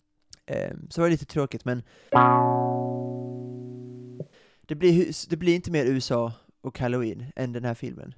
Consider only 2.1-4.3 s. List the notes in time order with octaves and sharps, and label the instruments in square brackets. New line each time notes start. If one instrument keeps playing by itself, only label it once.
[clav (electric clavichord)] B2 C#4 C#5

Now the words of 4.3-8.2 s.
det blir, det blir inte mer USA och Halloween än den här filmen.